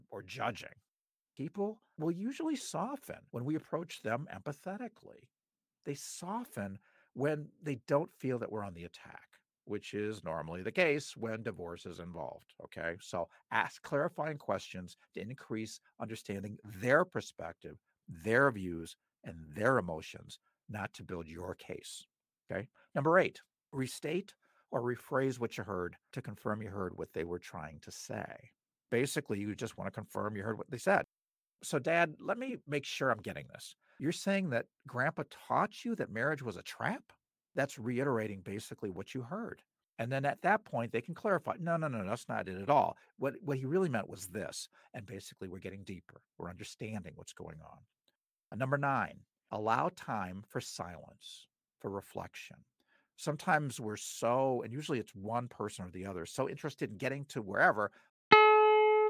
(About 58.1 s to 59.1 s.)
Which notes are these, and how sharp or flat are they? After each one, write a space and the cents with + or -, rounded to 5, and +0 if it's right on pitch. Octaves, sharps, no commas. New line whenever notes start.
A4 -45